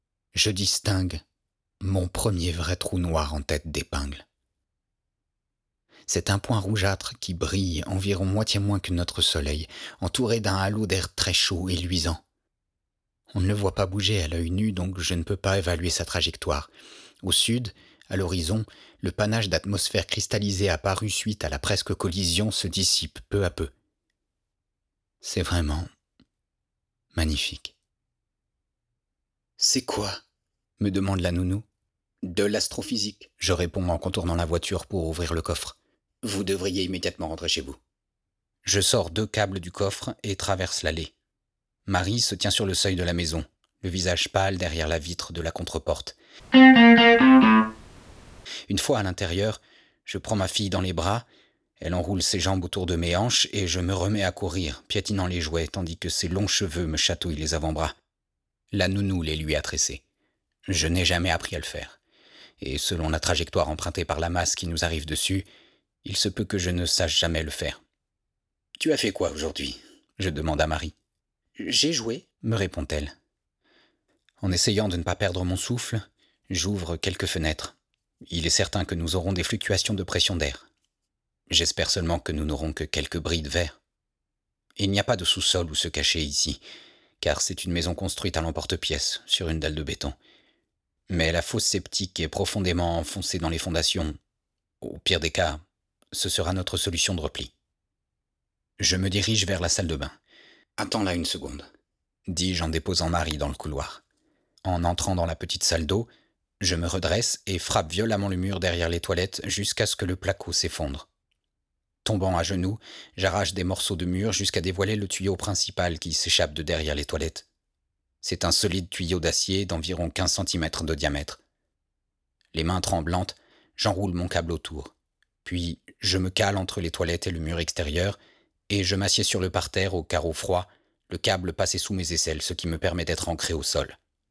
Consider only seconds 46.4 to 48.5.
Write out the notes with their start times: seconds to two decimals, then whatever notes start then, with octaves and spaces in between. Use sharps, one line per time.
46.54 C4
46.76 A#3
46.98 A#3
47.21 C3
47.43 A2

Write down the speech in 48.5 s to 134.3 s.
Une fois à l'intérieur, je prends ma fille dans les bras, elle enroule ses jambes autour de mes hanches et je me remets à courir, piétinant les jouets tandis que ses longs cheveux me chatouillent les avant-bras. La nounou les lui a tressés. Je n'ai jamais appris à le faire. Et selon la trajectoire empruntée par la masse qui nous arrive dessus, il se peut que je ne sache jamais le faire. Tu as fait quoi aujourd'hui? Je demande à Marie. J'ai joué, me répond-elle. En essayant de ne pas perdre mon souffle, j'ouvre quelques fenêtres. Il est certain que nous aurons des fluctuations de pression d'air. J'espère seulement que nous n'aurons que quelques bris de verre. Il n'y a pas de sous-sol où se cacher ici, car c'est une maison construite à l'emporte-pièce, sur une dalle de béton. Mais la fosse sceptique est profondément enfoncée dans les fondations. Au pire des cas, ce sera notre solution de repli. Je me dirige vers la salle de bain. Attends là une seconde, dis-je en déposant Marie dans le couloir. En entrant dans la petite salle d'eau, je me redresse et frappe violemment le mur derrière les toilettes jusqu'à ce que le placo s'effondre. Tombant à genoux, j'arrache des morceaux de mur jusqu'à dévoiler le tuyau principal qui s'échappe de derrière les toilettes. C'est un solide tuyau d'acier d'environ 15 cm de diamètre. Les mains tremblantes, j'enroule mon câble autour. Puis je me cale entre les toilettes et le mur extérieur, et je m'assieds sur le parterre au carreau froid, le câble passé sous mes aisselles, ce qui me permet d'être ancré au sol.